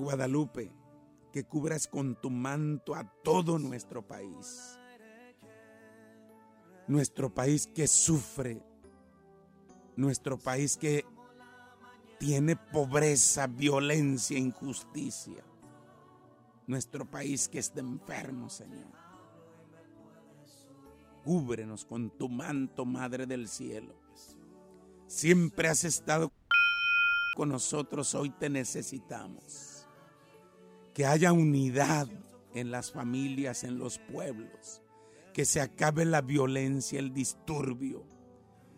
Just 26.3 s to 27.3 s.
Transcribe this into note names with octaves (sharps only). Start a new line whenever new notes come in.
F6 D#7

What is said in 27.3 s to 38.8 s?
con nosotros, hoy te necesitamos. Que haya unidad en las familias, en los pueblos. Que se acabe la violencia, el disturbio.